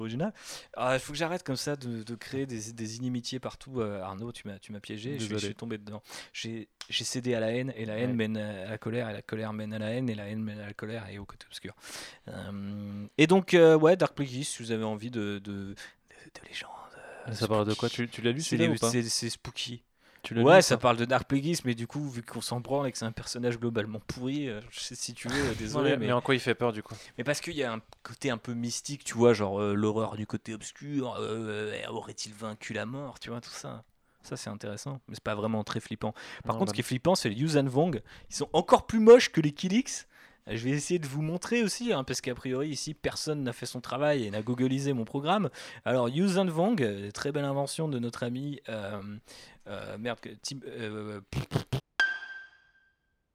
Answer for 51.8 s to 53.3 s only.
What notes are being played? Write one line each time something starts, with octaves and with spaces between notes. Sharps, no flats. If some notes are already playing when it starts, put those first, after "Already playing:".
G6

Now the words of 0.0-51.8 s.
original. Ah, Il faut que j'arrête comme ça de, de créer des, des inimitiés partout. euh, Arnaud, tu m'as, tu m'as piégé, je suis, je Désolé. suis tombé dedans. J'ai, j'ai cédé à la haine, et la haine Ouais. mène à la colère, et la colère mène à la haine, et la haine mène à la colère et au côté obscur. Et donc, ouais, Dark Plagueis, si vous avez envie de, de, de, de légendes. euh, Ça parle de quoi Tu, tu l'as lu C'est, celui-là les- ou pas c'est, c'est spooky. Tu Ouais, lu, ça parle de Dark Plagueis, mais du coup, vu qu'on s'en branle et que c'est un personnage globalement pourri, euh, je sais si tu veux, euh, désolé, mais, mais... mais en quoi il fait peur du coup mais parce qu'il y a un côté un peu mystique, tu vois, genre euh, l'horreur du côté obscur, aurait-il vaincu la mort, tu vois, tout ça. Ça, c'est intéressant, mais c'est pas vraiment très flippant. Par Non, contre, bah ce qui est flippant, c'est les Yuuzhan Vong. Ils sont encore plus moches que les Killix. Je vais essayer de vous montrer aussi, hein, parce qu'a priori, ici, personne n'a fait son travail et n'a googlisé mon programme. Alors, Yuuzhan Vong, euh, très belle invention de notre ami. euh, euh, merde, Tim- euh,